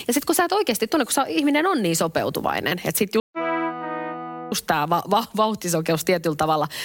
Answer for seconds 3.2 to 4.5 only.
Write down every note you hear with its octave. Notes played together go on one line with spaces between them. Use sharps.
E3 B3 E4
D#4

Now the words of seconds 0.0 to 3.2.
Ja sitten kun sä et oikeasti tunne, kun sä, ihminen on niin sopeutuvainen, että sitten